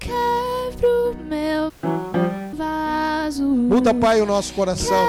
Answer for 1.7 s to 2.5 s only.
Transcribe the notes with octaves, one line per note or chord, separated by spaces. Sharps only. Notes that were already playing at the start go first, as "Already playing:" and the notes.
E3 F#3
F3 G3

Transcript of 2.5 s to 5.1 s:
vaso. Muda, Pai, o nosso coração